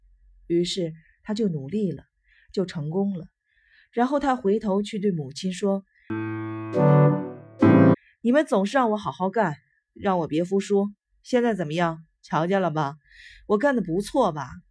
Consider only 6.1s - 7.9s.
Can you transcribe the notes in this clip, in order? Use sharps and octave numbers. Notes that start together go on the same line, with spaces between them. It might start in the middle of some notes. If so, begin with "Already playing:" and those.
Already playing: A2
D3 F#3 B3 D4
A2 C#3 E3 G3 C4